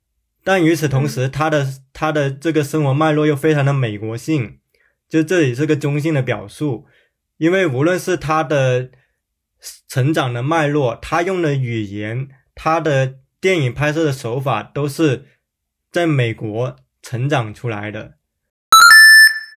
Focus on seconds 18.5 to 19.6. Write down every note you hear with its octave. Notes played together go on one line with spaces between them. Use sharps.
E6
F6
A6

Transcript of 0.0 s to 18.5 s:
但与此同时，他的他的这个生活脉络又非常的美国性，就这里是个中性的表述，因为无论是他的成长的脉络，他用的语言，他的电影拍摄的手法，都是在美国成长出来的。